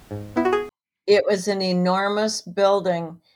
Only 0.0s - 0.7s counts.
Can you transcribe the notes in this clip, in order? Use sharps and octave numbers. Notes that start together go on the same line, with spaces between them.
G#2
B3 E4
F#4
G#4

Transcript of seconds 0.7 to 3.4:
It was an enormous building